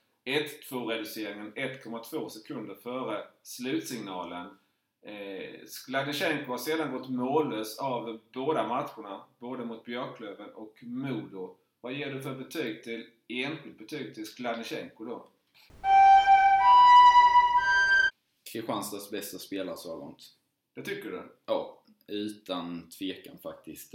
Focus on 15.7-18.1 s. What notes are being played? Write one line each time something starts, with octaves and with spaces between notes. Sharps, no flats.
G5
B5
G6